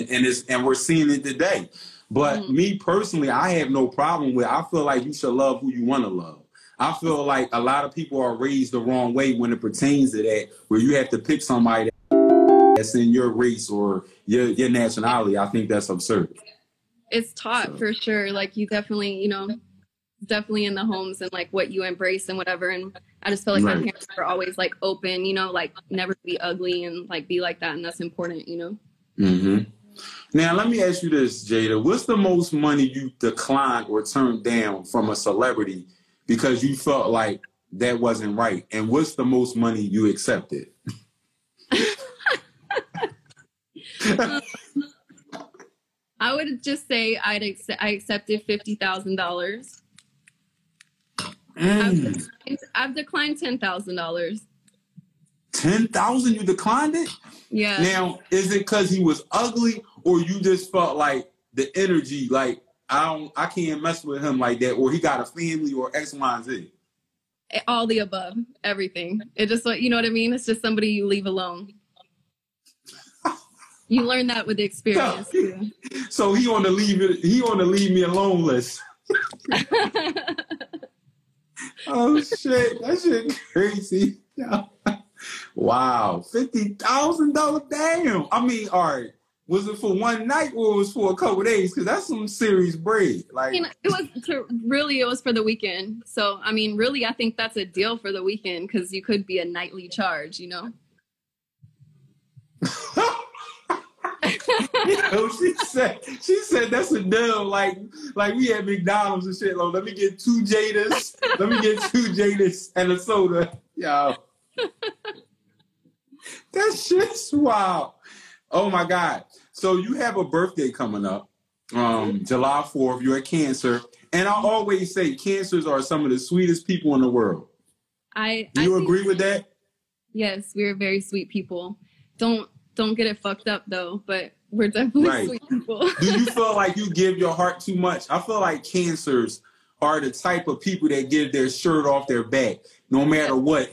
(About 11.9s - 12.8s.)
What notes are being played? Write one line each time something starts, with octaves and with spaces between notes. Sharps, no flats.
C#4 E4 G4 E5
F4 F5
G4 G5
G5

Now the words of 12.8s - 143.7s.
that's in your race or your your nationality. I think that's absurd. It's taught So- for sure. Like you definitely, you know, definitely in the homes and like what you embrace and whatever. And I just feel like my parents were always like open, you know, like never be ugly and like be like that, and that's important, you know. hmm Now, let me ask you this, Jada. What's the most money you declined or turned down from a celebrity because you felt like that wasn't right? And what's the most money you accepted? I would just say I'd accept, I accepted fifty thousand dollars. Mm. I've declined ten thousand dollars. Ten thousand? You declined it? Yeah. Now, is it because he was ugly, or you just felt like the energy, like I don't, I can't mess with him like that, or he got a family, or X, Y, and Z? all the above, everything. It just like you know what I mean. It's just somebody you leave alone. You learn that with the experience. too. So he on the leave it, he on the leave me alone list. oh shit, that shit crazy. Yeah. Wow, fifty thousand dollar damn. I mean, all right. Was it for one night or it was for a couple days? Because that's some serious bread. I Like, mean, it was to, really it was for the weekend. So I mean, really, I think that's a deal for the weekend because you could be a nightly charge. You know. Yo, she said she said that's a deal. Like like we had McDonald's and shit. Like, let me get two Jadas. let me get two Jadas and a soda. Yo. That just wow. Oh my God. So you have a birthday coming up. Um, July 4th, you're a cancer. And I always say cancers are some of the sweetest people in the world. I Do you think- agree with that? Yes, we're very sweet people. Don't don't get it fucked up though, but we're definitely Right. sweet people. do you feel like you give your heart too much? I feel like cancers are the type of people that give their shirt off their back. No matter what,